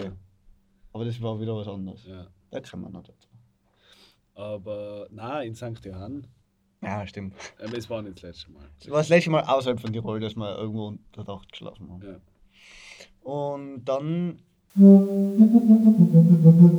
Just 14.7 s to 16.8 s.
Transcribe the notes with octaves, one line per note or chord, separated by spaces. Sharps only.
G3
A3
A#3
A3
A3
F3
E3
F3
E3
F3